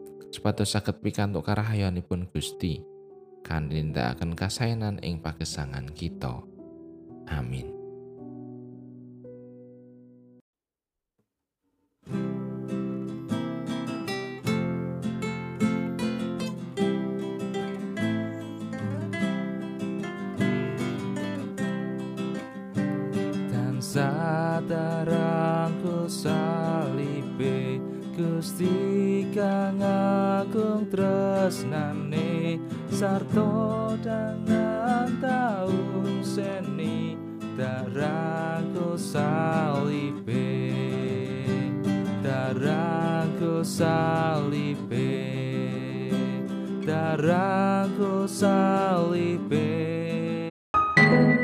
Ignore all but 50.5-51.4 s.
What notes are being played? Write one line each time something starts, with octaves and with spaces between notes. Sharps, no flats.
D#6
D#2 A2 G#3 B6
B3 B4